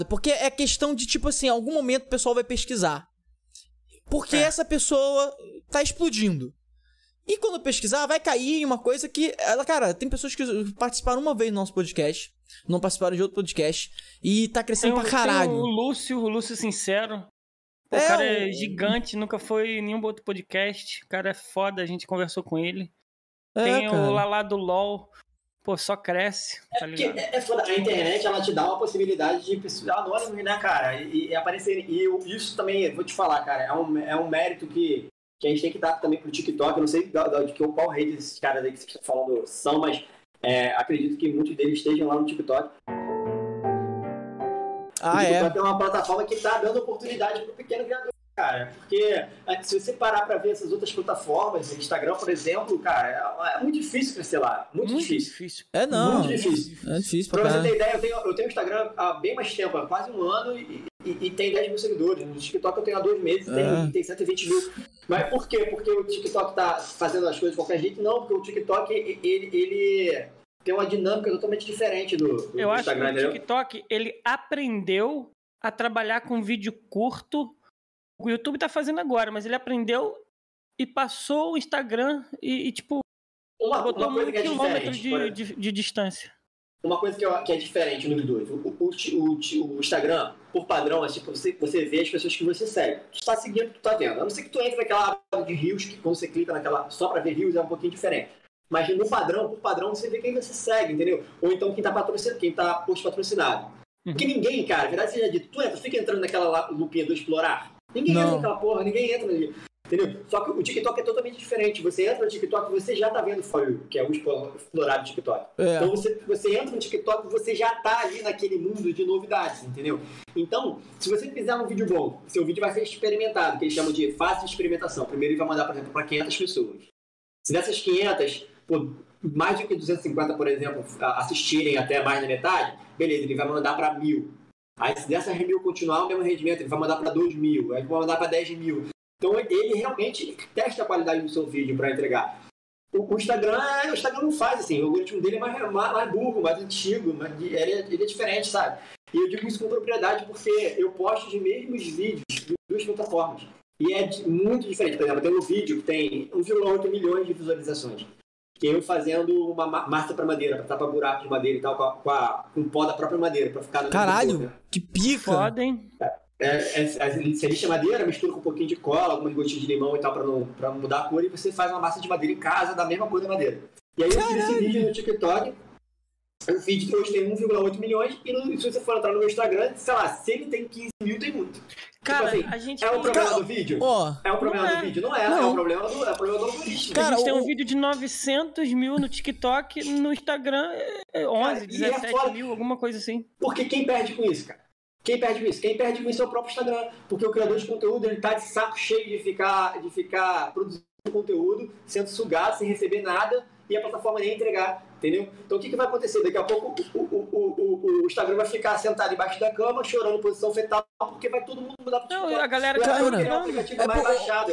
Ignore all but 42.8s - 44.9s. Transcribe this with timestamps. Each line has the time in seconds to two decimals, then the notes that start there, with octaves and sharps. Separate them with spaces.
42.88 F#3 A#3 D#4 A5
42.97 A#5
43.07 A4 A5
43.25 A#2 F#3 A3
43.63 A2 F#3 A#3 G4 G5
44.02 C3 G3 A#3 D4
44.40 F#3 C4 D#4 G4 G5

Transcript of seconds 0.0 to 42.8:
Porque é questão de, tipo assim, em algum momento o pessoal vai pesquisar. Porque É. essa pessoa tá explodindo. E quando pesquisar, vai cair em uma coisa que. Ela, cara, tem pessoas que participaram uma vez do nosso podcast, não participaram de outro podcast, e tá crescendo pra tem caralho. o Lúcio, o Lúcio Sincero. Pô, É, o cara o- é gigante, nunca foi em nenhum outro podcast. O cara é foda, a gente conversou com ele. É, tem cara. o Lalá do LOL. Pô, só cresce, tá Porque ligado? é, é foda. A internet ela te dá uma possibilidade de pessoas anônimas, né, cara? E, e aparecer. E eu- isso também, vou te falar, cara, é um, é um mérito que, que a gente tem que dar também pro TikTok. Eu não sei de que, qual rede esses caras aí que vocês estão falando são, mas é, acredito que muitos deles estejam lá no TikTok.